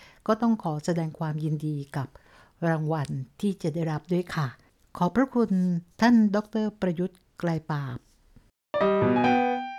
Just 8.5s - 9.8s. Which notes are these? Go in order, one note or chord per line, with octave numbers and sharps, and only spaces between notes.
D5
G3 D#5
B2
G#5
B3 G5